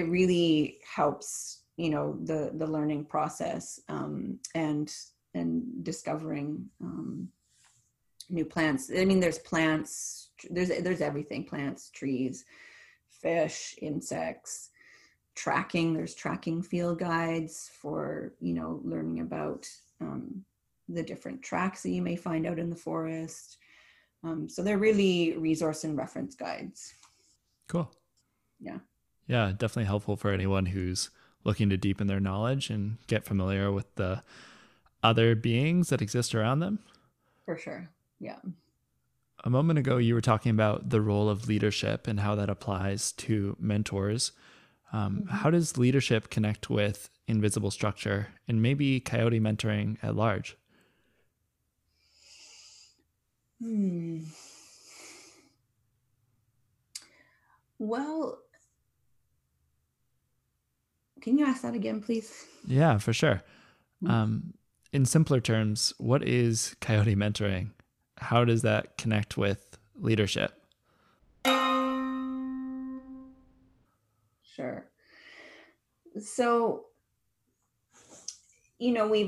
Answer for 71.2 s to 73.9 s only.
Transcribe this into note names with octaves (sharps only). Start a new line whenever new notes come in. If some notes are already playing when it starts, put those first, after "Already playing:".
C4 D#6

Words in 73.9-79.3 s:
Sure. So, you know, we've